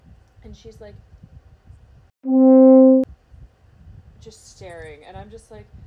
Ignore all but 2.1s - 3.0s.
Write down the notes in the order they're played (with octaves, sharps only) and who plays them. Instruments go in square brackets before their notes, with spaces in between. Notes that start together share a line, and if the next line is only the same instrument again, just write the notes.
[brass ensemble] C4